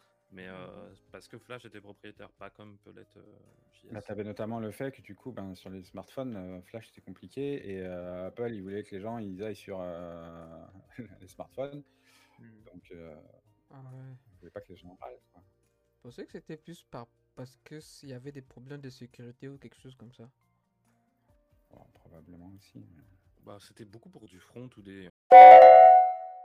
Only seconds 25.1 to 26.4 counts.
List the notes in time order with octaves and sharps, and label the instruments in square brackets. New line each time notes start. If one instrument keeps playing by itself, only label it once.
[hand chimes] C5 [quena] F#5
[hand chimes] D5
E5
F#5